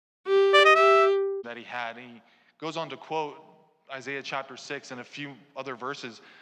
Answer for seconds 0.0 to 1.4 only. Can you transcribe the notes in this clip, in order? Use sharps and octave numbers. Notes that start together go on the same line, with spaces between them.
G4
D5
D#5
G4 E5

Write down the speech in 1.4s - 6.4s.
that he had. And he goes on to quote Isaiah chapter 6 and a few other verses,